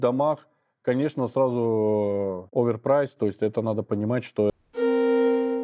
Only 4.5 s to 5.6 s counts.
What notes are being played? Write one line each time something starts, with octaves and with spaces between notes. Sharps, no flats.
C4 A#4